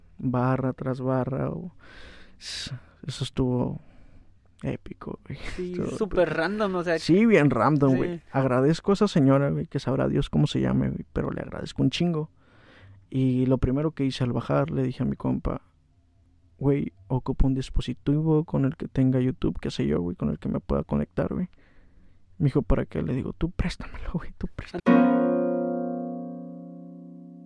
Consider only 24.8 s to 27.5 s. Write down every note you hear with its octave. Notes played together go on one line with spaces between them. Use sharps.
F3 B3 C#4 A#4